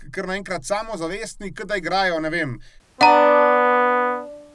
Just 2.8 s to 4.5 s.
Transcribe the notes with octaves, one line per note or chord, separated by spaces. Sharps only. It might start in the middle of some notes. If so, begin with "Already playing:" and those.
B3 D4 F#5 A#5